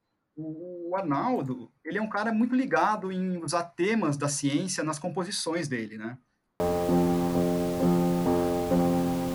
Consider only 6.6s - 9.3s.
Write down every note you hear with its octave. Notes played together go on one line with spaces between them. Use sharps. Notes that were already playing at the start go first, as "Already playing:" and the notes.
Already playing: F2 F3 C4
F3 C4
F2
F3 C4
F2
F3 C4